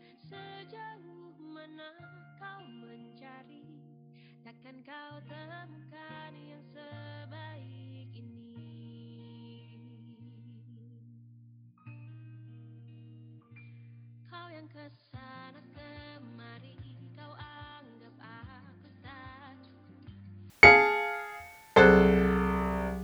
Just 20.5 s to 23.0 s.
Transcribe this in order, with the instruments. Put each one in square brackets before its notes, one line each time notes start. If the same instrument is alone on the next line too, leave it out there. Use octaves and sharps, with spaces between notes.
[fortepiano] G#4 F5 [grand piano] A5 C7 [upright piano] C#7
[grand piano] C2 [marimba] F#3 G#4 F#6 [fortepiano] A4 C5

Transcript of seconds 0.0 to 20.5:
sejauh mana kau mencari Takkan kau temukan yang sebaik Kau yang ke sana kemari. Kau anggap aku tak cukup.